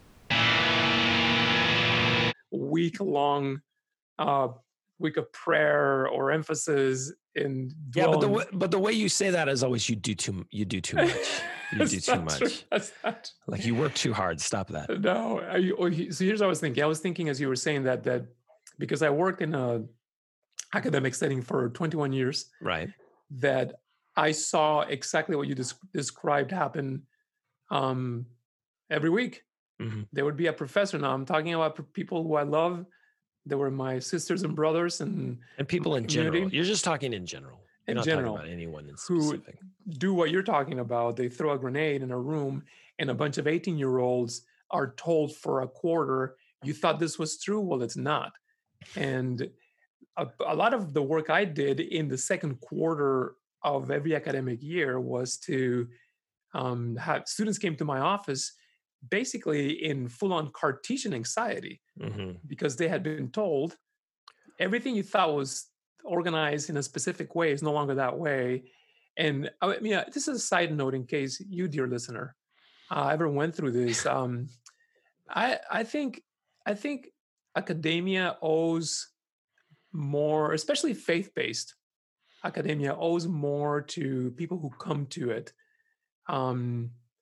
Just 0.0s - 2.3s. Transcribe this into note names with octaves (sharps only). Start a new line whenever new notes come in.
A#2 E3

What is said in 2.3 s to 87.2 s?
week long uh week of prayer or emphasis in Yeah, but the dwelling- way, but the way you say that is always you do too you do too much. You do too much. Like you work too hard. Stop that. No, oh, so here's what I was thinking. I was thinking as you were saying that that because I worked in a academic setting for 21 years, Right. that I saw exactly what you des- described happen um, every week. Mm-hmm. There would be a professor. Now I'm talking about people who I love. They were my sisters and brothers, and and people in community. general. You're just talking in general. You're in not general, talking about anyone in specific. Who do what you're talking about. They throw a grenade in a room, and a bunch of 18 year olds are told for a quarter, "You thought this was true? Well, it's not." And a, a lot of the work I did in the second quarter of every academic year was to um, have students came to my office basically in full on Cartesian anxiety mm-hmm. because they had been told everything you thought was organized in a specific way is no longer that way. And I mean, this is a side note in case you, dear listener, uh, ever went through this. Um, I I think I think academia owes more, especially faith based academia, owes more to people who come to it um,